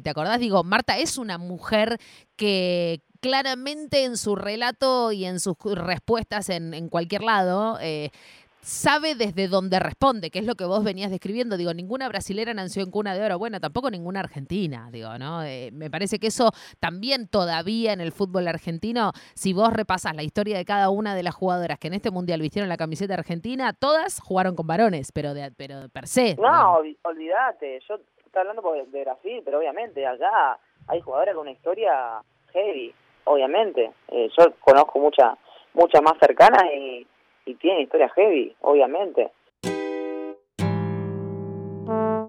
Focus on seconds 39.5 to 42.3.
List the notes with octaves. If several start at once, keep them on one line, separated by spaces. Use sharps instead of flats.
D#4 G4 B4
G#2 E3 G3
A3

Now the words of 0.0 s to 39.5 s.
¿Te acordás? Digo, Marta es una mujer que claramente en su relato y en sus respuestas en, cualquier lado, eh, sabe desde dónde responde, que es lo que vos venías describiendo. Digo, ninguna brasilera nació en cuna de oro, bueno, tampoco ninguna argentina, digo, ¿no? Eh, me parece que eso también todavía en el fútbol argentino, si vos repasas la historia de cada una de las jugadoras que en este mundial vistieron la camiseta argentina, todas jugaron con varones, pero de, pero per se. No, olvídate, yo estoy hablando de Brasil, pero obviamente acá hay jugadoras con una historia heavy, obviamente. Eh, yo conozco muchas muchas más cercanas y y tiene historias heavy, obviamente.